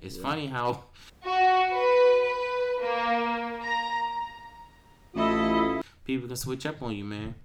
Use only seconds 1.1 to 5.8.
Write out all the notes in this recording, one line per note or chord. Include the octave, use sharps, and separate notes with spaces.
F#4
B4
B4
A#3
A#5
A1 E4 F4 A4 D#5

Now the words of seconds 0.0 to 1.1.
It's funny how